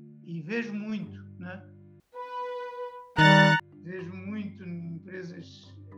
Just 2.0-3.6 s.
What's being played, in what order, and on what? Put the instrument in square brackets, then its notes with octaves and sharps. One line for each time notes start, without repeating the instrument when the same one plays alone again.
[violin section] B4
[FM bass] D#3 [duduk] G3 [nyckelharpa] A#5 [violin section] F#6 A6 C#7